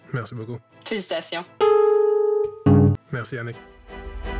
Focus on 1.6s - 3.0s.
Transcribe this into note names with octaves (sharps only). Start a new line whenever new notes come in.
G#4 A4
G2 C#3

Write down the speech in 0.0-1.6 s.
Merci beaucoup. Félicitations.